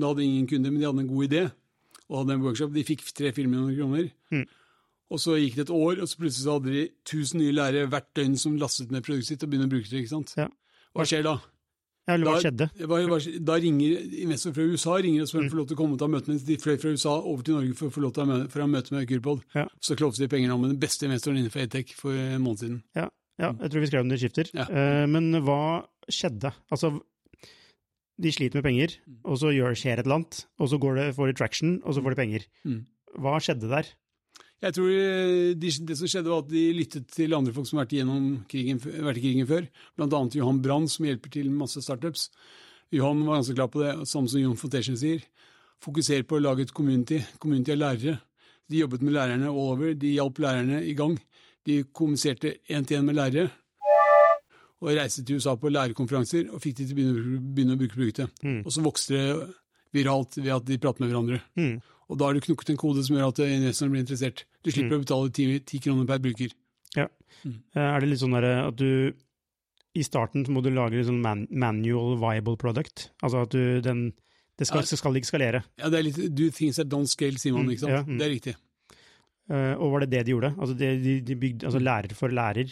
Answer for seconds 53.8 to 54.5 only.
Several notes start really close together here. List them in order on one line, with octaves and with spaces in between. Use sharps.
G#5 D5 E5 D6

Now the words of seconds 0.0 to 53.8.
Da hadde ingen kunder, men de hadde en god idé og hadde en workshop. De fikk tre-fire millioner kroner. Og så gikk det et år, og så plutselig så hadde de 1000 nye lærere hvert døgn som lastet ned produktet sitt og begynner å bruke det. ikke sant? Ja. Hva skjer da? Ja, eller hva Da- skjedde? Da, da ringer investor fra USA ringer og spør om de får lov til å komme og ta med De fløy fra USA over til Norge for å få lov til å ha møte med Kyrpod. Ja. Så klovte de penger om med den beste investoren innenfor edtech for en måned siden. Ja, ja, jeg tror vi skrev om det i skifter. Ja. Eh, men hva skjedde? Altså, de sliter med penger, og så gjør, skjer et eller annet, og så går det, får de traction, og så får de penger. Mm. Hva skjedde der? Jeg tror eh, de, Det som skjedde, var at de lyttet til andre folk som har vært, krigen, vært i krigen før, bl.a. Johan Brann, som hjelper til masse startups. Johan var ganske klar på det, samme som Jon Foundation sier. Fokuser på å lage et community. Community av lærere. De jobbet med lærerne all over, de hjalp lærerne i gang. De kommuniserte én til én med lærere,